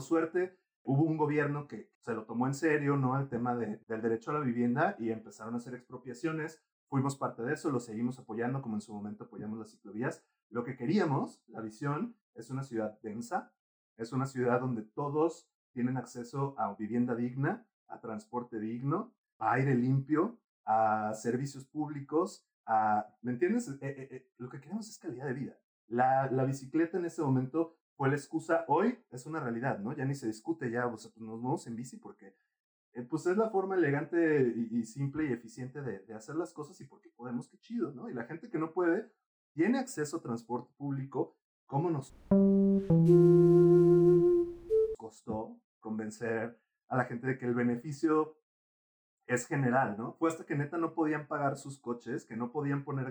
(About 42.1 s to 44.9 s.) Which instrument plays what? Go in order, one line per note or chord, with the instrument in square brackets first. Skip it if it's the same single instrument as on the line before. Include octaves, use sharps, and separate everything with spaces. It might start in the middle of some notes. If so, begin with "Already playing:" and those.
[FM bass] G3
E3
[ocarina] F4
A4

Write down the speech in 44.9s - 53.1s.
costó convencer a la gente de que el beneficio es general, ¿no? Fue hasta que neta no podían pagar sus coches, que no podían poner